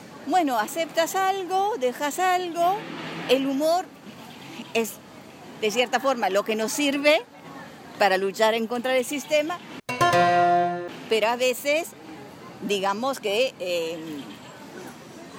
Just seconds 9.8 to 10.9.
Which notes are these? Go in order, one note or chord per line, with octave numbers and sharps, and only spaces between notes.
B3
F4
F3